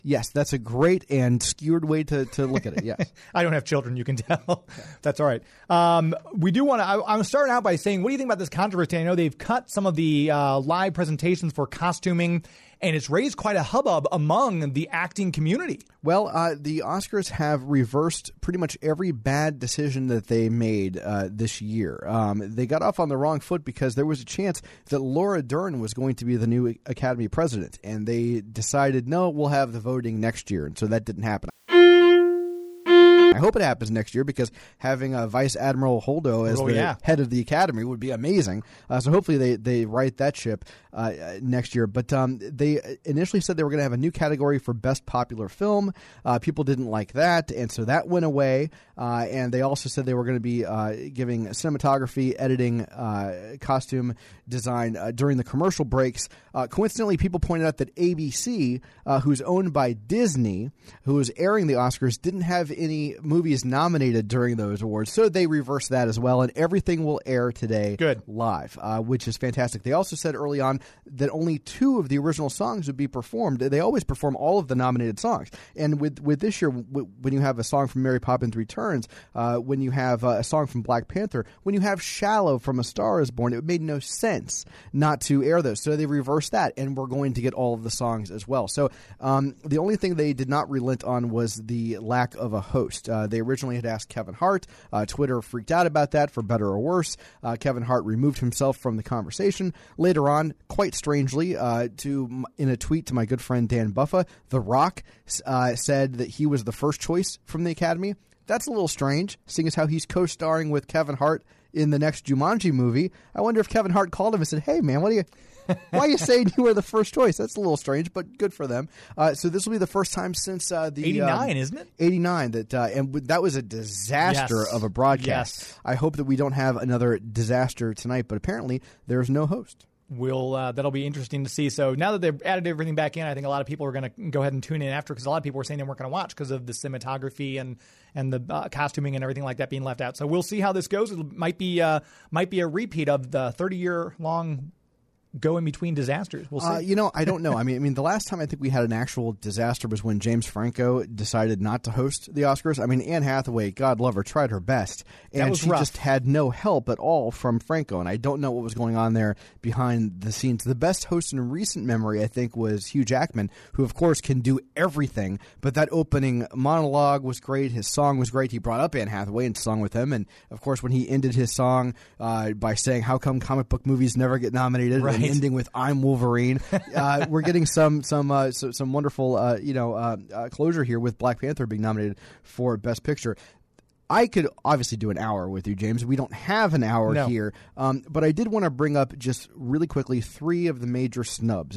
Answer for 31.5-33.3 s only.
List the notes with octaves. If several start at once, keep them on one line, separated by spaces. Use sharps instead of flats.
F4
F4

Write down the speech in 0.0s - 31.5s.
Yes, that's a great and skewed way to, to look at it. Yes. I don't have children, you can tell. That's all right. Um, we do want to. I, I'm starting out by saying, what do you think about this controversy? I know they've cut some of the uh, live presentations for costuming, and it's raised quite a hubbub among the acting community. Well, uh, the Oscars have reversed pretty much every bad decision that they made uh, this year. Um, they got off on the wrong foot because there was a chance that Laura Dern was going to be the new Academy president, and they decided, no, we'll have the voting next year, and so that didn't happen.